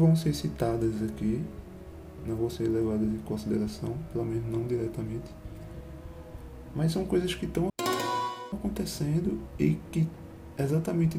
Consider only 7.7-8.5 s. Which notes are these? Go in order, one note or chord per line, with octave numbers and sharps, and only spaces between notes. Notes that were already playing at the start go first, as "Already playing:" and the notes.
F4
F#4
G5
B4